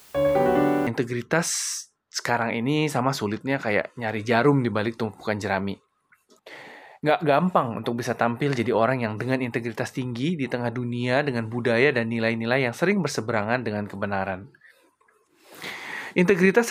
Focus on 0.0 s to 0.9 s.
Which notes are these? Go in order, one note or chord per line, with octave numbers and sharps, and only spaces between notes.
D3 C#5
C#5
F#3 B3 G4
F#4
D3 D4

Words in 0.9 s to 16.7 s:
integritas sekarang ini sama sulitnya kayak nyari jarum di balik tumpukan jerami. Nggak gampang untuk bisa tampil jadi orang yang dengan integritas tinggi di tengah dunia dengan budaya dan nilai-nilai yang sering berseberangan dengan kebenaran. Integritas